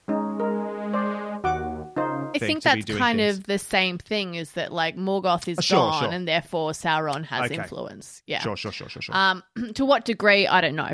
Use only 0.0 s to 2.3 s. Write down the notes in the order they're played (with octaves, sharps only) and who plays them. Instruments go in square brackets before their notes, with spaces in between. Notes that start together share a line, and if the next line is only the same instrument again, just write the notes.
[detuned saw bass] G#3 [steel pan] C#4 D#4
[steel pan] A#4
C5 D5
[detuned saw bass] D#2 [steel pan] F#4 F#5 D6
[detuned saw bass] C#3 [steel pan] D#4 F4 C5